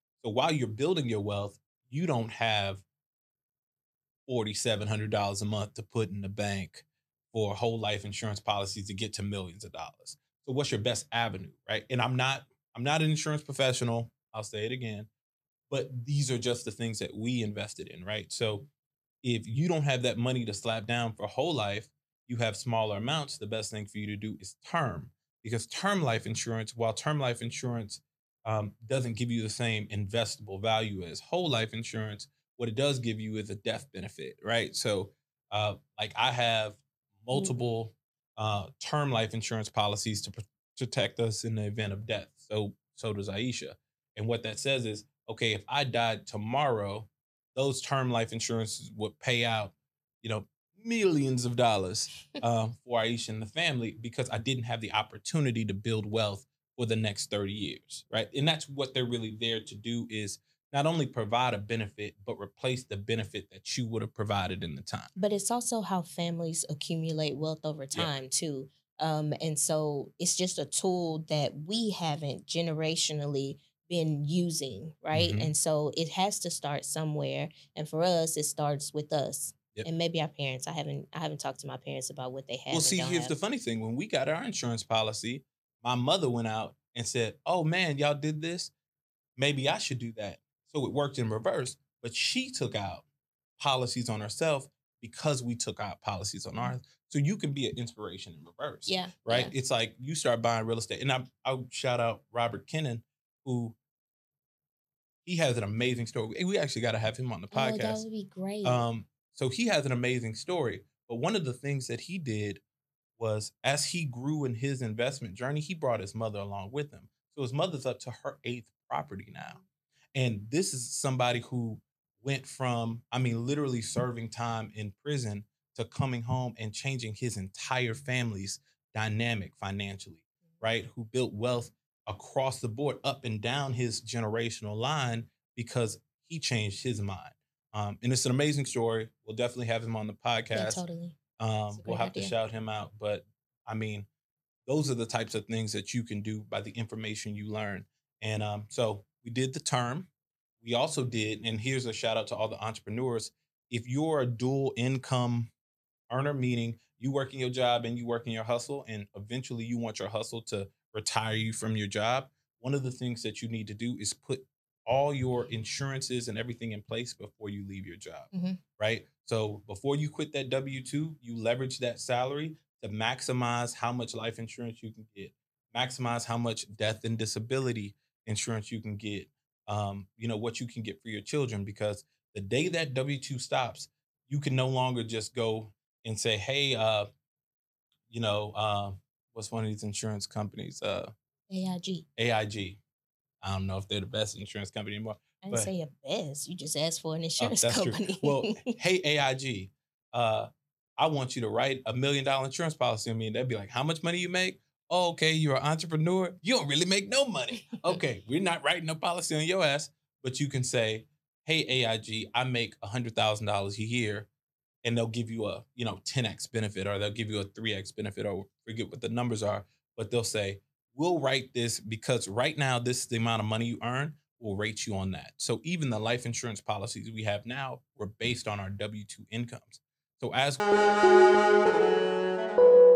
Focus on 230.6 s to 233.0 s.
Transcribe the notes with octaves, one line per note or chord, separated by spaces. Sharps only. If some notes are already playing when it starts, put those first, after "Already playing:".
Already playing: G#3
G#4
F#4
G#4
F#3 A4
E3
F#3
A3
G#3
F#3 B4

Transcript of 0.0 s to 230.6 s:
So while you're building your wealth, you don't have $4,700 a month to put in the bank for whole life insurance policies to get to millions of dollars. So what's your best avenue, right? And I'm not I'm not an insurance professional. I'll say it again. But these are just the things that we invested in, right? So if you don't have that money to slap down for whole life, you have smaller amounts, the best thing for you to do is term. Because term life insurance, while term life insurance um, doesn't give you the same investable value as whole life insurance, what it does give you is a death benefit, right? So, uh, like I have multiple uh, term life insurance policies to pr- protect us in the event of death. So, so does Aisha. And what that says is, okay, if I died tomorrow, those term life insurances would pay out, you know, millions of dollars um, for Aisha and the family because I didn't have the opportunity to build wealth for the next 30 years, right? And that's what they're really there to do is not only provide a benefit, but replace the benefit that you would have provided in the time. But it's also how families accumulate wealth over Yeah. time too. Um, and so it's just a tool that we haven't generationally been using, right? Mhm. And so it has to start somewhere. And for us, it starts with us. Yep. And maybe our parents. I haven't I haven't talked to my parents about what they have. Well, see, here's have. the funny thing. When we got our insurance policy, my mother went out and said, Oh man, y'all did this. Maybe I should do that. So it worked in reverse, but she took out policies on herself because we took out policies on ours. So you can be an inspiration in reverse. yeah. right? yeah. It's like you start buying real estate, and I I shout out Robert Kennan, who he has an amazing story. We actually got to have him on the Oh, that podcast. would be great. um, so he has an amazing story. But one of the things that he did was, as he grew in his investment journey, he brought his mother along with him. So his mother's up to her eighth property now, and this is somebody who went from, I mean, literally serving time in prison to coming home and changing his entire family's dynamic financially, right? Who built wealth across the board, up and down his generational line, because he changed his mind. Um, and it's an amazing story. We'll definitely have him on the podcast. Yeah, podcast. totally. Um, we'll have to shout him out. But I mean, those are the types of things that you can do by the information you learn. And um, so we did the term. We also did, and here's a shout out to all the entrepreneurs. If you're a dual income earner, meaning you working your job and you working your hustle, and eventually you want your hustle to retire you from your job, one of the things that you need to do is put all your insurances and everything in place before you leave your job. Mhm. Right. So before you quit that W 2, you leverage that salary to maximize how much life insurance you can get, maximize how much death and disability insurance you can get, um, you know, what you can get for your children. Because the day that W 2 stops, you can no longer just go and say, hey, uh, you know, uh, what's one of these insurance companies? Uh, AIG. AIG. I don't know if they're the best insurance company anymore. I didn't But- say your best. You just asked for an insurance that's true. company. Well, hey AIG, uh, I want you to write a million dollar insurance policy on me. And they'd be like, How much money you make? Oh, okay, you're an entrepreneur. You don't really make no money. Okay, we're not writing no policy on your ass, but you can say, Hey AIG, I make a hundred thousand dollars a year, and they'll give you a you know 10x benefit, or they'll give you a 3x benefit, or forget what the numbers are, but they'll say, We'll write this because right now this is the amount of money you earn will rate you on that. So even the life insurance policies we have now were based on our W 2 incomes. So as